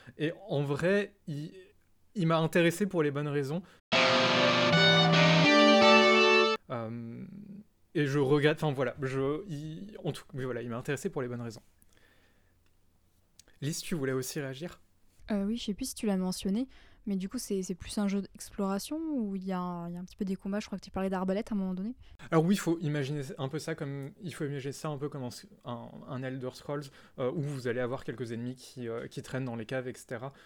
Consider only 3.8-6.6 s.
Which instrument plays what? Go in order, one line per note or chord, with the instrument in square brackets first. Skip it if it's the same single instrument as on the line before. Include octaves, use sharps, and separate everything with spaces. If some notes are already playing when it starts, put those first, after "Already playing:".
[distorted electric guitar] B2 F3 [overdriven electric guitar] C5 E5
[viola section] D5
[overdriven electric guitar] E3 G4 [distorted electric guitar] F#5
[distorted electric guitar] D4 D#4
[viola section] A3 D5 [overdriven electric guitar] D4 [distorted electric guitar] G4
[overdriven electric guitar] F#4 G5 [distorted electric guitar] A4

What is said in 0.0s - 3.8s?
Et en vrai, il, m'a intéressé pour les bonnes raisons.